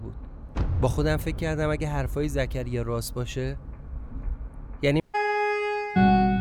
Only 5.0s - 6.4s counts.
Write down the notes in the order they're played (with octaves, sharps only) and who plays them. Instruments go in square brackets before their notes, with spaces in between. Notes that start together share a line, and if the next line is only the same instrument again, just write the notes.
[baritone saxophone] G#4
[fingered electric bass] G#1 B2 G3 [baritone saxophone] F#4